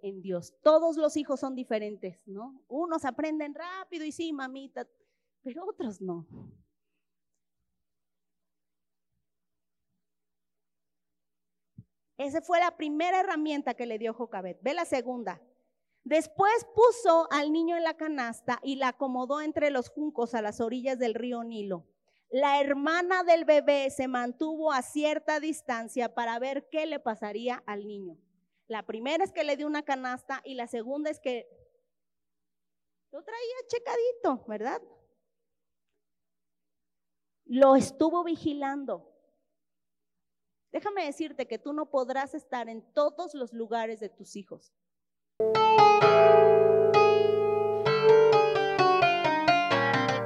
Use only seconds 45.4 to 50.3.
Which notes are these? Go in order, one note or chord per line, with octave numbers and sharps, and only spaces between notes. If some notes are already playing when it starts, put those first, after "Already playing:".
Already playing: A2 F#3 A3
A4
G#4
A2 E3 G3 G#4
G#4
D3 G3 A4
A#4
G#4
G4
F#4
F4
D#4
F4
A#2 G3 C#4
C4
C4